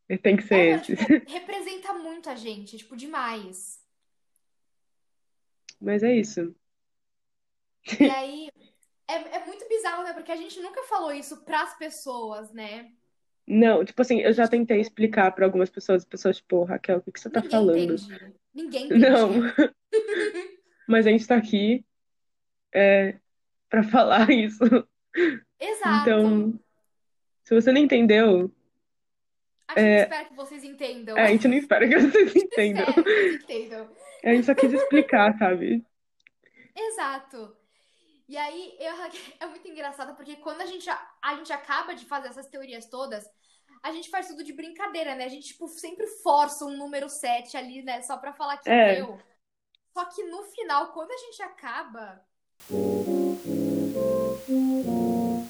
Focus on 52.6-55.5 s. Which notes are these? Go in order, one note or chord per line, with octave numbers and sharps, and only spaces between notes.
G2 A#2 C#4 G#4
G3 C4 C#4 F4
G#2 E3 C#4
C2 A3 C5
C4
F2 A#2 F#3 A3 A#3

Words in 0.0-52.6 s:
Tem que É, ser mano, esse. tipo, representa muito a gente, tipo, demais. Mas é isso. E aí, é, é muito bizarro, né? Porque a gente nunca falou isso pras pessoas, né? Não, tipo assim, eu já tentei tipo, explicar pra algumas pessoas, as pessoas, tipo, Raquel, o que que você tá ninguém falando? entende. Ninguém Não, entende. mas a gente tá aqui pra falar isso. Exato. Então, se você não entendeu, A gente não é, espera que vocês entendam. é, a gente não espera que vocês entendam. Que vocês entendam. A gente só quis explicar, sabe? Exato. E aí, eu, é muito engraçado porque quando a gente, a gente acaba de fazer essas teorias todas, a gente faz tudo de brincadeira, né? A gente, tipo, sempre força um número 7 ali, né? Só pra falar que É, deu. Só que no final, quando a gente acaba,